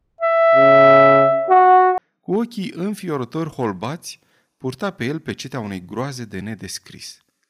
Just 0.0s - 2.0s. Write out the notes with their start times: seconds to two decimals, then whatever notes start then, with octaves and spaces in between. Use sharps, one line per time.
0.21 E5
0.55 C#3
1.49 F#4